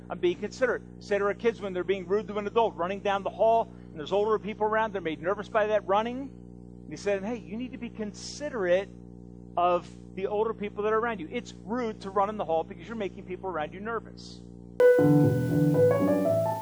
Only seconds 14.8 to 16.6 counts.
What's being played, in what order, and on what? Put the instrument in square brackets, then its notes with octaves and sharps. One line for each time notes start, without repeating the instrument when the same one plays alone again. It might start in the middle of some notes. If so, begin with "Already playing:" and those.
Already playing: [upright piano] B4
E2 D3
E1
E2 D3
A1 B4
C#5
G2 F#3 C#4
D5
A1 E5
A5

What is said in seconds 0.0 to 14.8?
I'm being considerate. Say to our kids when they're being rude to an adult, running down the hall, and there's older people around, they're made nervous by that running. And he said, hey, you need to be considerate of the older people that are around you. It's rude to run in the hall because you're making people around you nervous.